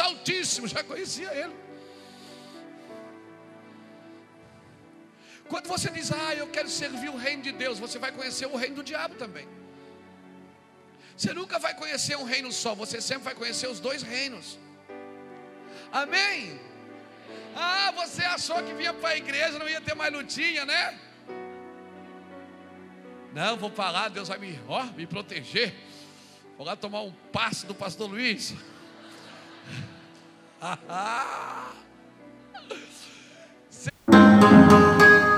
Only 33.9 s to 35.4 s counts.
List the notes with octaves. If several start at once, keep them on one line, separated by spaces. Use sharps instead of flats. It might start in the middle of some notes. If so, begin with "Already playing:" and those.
A2
G#2 C4
G#3
G#2
F2
G#3
G#4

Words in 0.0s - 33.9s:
Altíssimo? Já conhecia ele. Quando você diz, ah, eu quero servir o reino de Deus, você vai conhecer o reino do diabo também. Você nunca vai conhecer um reino só, você sempre vai conhecer os dois reinos. Amém? Ah, você achou que vinha para a igreja, não ia ter mais lutinha, né? Não, vou falar, Deus vai me, ó, me proteger. Vou lá tomar um passe do pastor Luiz. Você